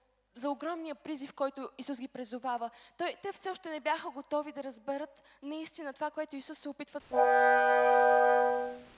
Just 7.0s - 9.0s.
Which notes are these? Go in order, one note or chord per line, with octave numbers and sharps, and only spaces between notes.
B3 D#5 G5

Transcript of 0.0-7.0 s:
за огромния призив, който Исус ги призовава. Той, те все още не бяха готови да разберат наистина това, което Исус се опитва